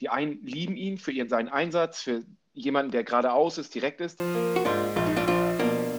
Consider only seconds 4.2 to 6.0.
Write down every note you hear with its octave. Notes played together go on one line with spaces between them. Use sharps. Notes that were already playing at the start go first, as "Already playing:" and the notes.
Already playing: F3
A#3
F#4
G#2 D4 F4
A#1 F4
D#4
D4 F4
F3 D4 F4
B2 A#3 D4